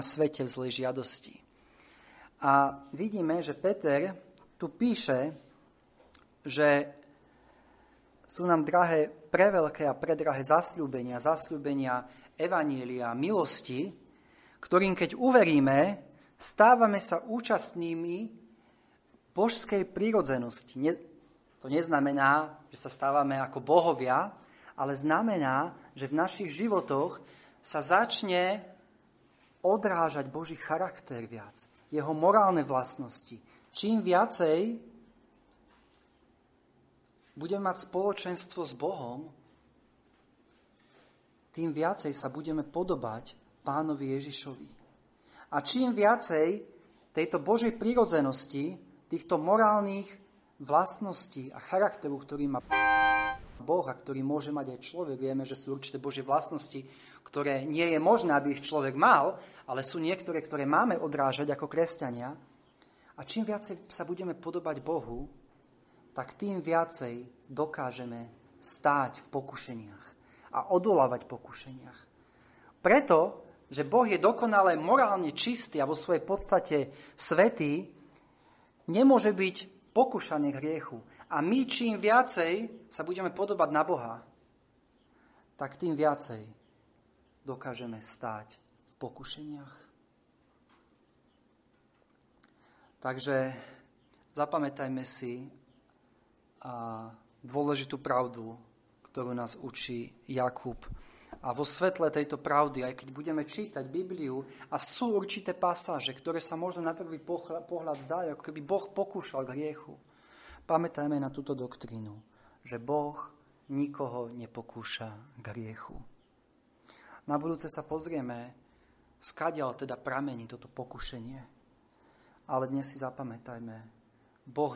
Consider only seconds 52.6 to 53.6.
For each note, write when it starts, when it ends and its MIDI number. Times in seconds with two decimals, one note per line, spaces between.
52.70 53.28 63
52.70 53.28 72
52.70 53.28 79